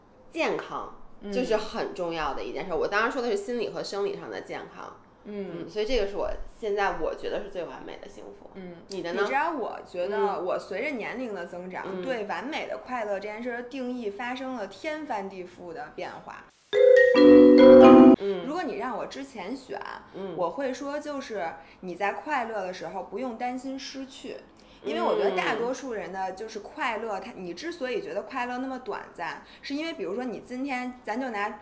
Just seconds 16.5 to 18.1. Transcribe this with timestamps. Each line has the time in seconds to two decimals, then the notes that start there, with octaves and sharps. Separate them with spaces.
16.73 G#4 B4 C5
16.97 A#6
17.15 B3 D4 F#4 B4
17.58 B3 F#4 C5
17.81 C4 D#4 E4 E5 G5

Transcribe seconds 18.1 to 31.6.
嗯如果你让我之前选，嗯我会说就是你在快乐的时候不用担心失去。因为我觉得大多数人的就是快乐，他你之所以觉得快乐那么短暂，是因为比如说你今天，咱就拿